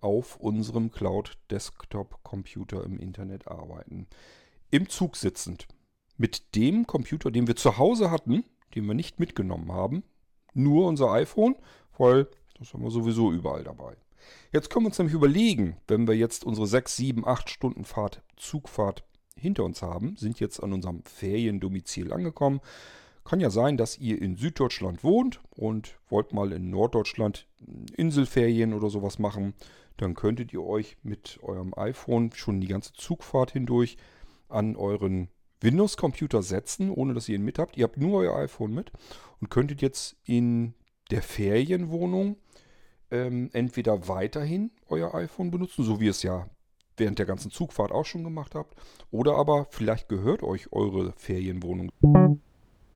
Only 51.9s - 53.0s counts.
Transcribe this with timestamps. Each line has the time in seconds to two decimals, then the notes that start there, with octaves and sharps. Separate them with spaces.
52.03 D3
52.15 F#3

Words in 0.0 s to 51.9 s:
auf unserem Cloud Desktop Computer im Internet arbeiten. Im Zug sitzend. Mit dem Computer, den wir zu Hause hatten, den wir nicht mitgenommen haben, nur unser iPhone, weil das haben wir sowieso überall dabei. Jetzt können wir uns nämlich überlegen, wenn wir jetzt unsere 6, 7, 8 Stunden Fahrt, Zugfahrt hinter uns haben, sind jetzt an unserem Feriendomizil angekommen. Kann ja sein, dass ihr in Süddeutschland wohnt und wollt mal in Norddeutschland Inselferien oder sowas machen. Dann könntet ihr euch mit eurem iPhone schon die ganze Zugfahrt hindurch an euren Windows-Computer setzen, ohne dass ihr ihn mit habt. Ihr habt nur euer iPhone mit und könntet jetzt in der Ferienwohnung ähm, entweder weiterhin euer iPhone benutzen, so wie es ja während der ganzen Zugfahrt auch schon gemacht habt. Oder aber vielleicht gehört euch eure Ferienwohnung